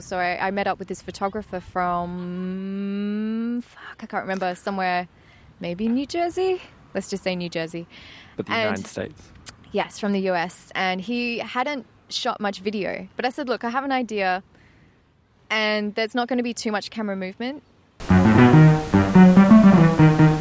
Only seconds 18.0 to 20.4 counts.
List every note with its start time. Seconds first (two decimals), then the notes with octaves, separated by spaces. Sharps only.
18.10 F#2
18.25 A2
18.35 A2
18.38 B2
18.53 D#3
18.94 G2
19.15 F#3
19.37 G3
19.51 A3
19.63 G3
19.73 F#3
19.78 E3
19.99 D#3
20.19 D#3